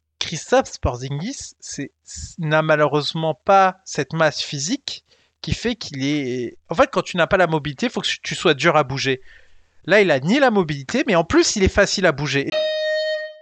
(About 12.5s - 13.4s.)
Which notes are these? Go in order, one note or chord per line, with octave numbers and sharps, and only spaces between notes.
D#5